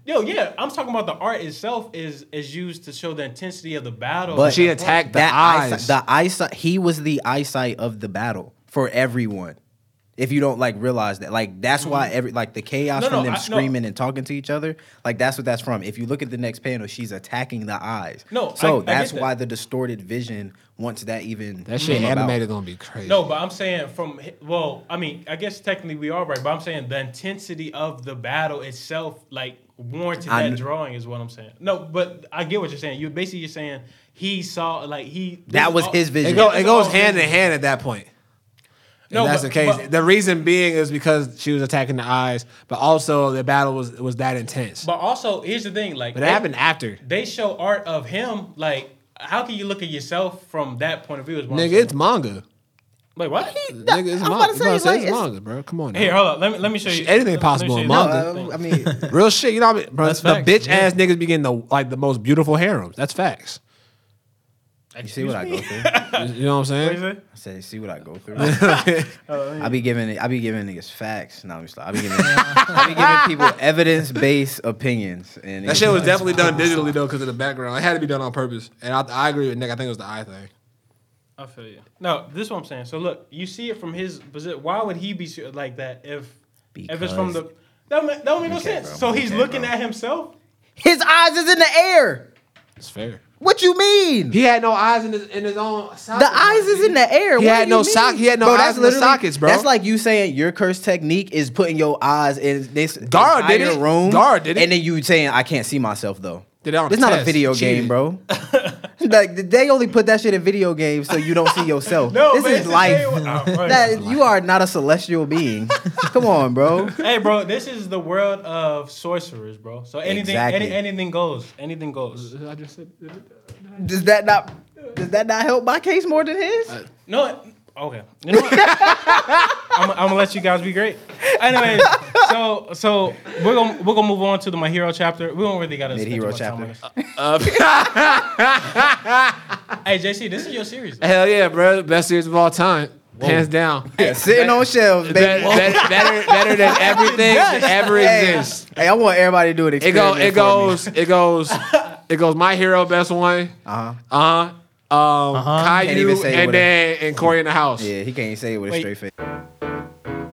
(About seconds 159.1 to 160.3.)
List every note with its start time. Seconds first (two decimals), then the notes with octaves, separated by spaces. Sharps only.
159.18 E2 D3 A3 D4
159.62 E2 D3 A3 D4
160.05 E2 C#3 E3